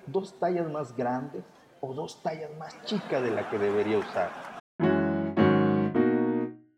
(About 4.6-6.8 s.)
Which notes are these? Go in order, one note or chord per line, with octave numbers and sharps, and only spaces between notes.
F#2 E3 G#3 C#4 F#4
G#2 D#3 F#3 C#4 F#4
B2 A#3 D#4 F#4